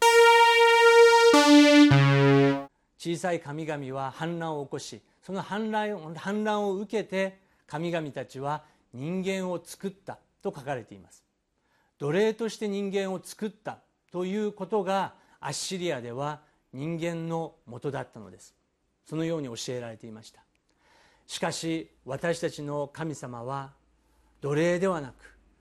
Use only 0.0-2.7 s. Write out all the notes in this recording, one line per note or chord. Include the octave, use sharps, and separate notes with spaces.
A#4
D4
C#3